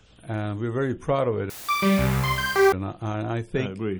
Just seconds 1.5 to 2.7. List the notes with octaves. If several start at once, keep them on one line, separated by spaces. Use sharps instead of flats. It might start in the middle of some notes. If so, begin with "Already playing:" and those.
D6
G3
C2
C2
C6
G6
G4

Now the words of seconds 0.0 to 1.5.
and we're very proud of it.